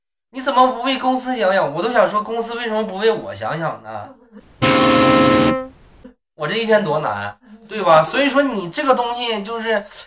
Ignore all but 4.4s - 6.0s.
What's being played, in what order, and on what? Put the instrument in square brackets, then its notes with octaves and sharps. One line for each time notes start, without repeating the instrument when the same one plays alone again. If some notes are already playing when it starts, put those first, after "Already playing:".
[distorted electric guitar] D#2 C#3 [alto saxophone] C4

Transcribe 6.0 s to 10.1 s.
我这一天多难，对吧？所以说你这个东西就是，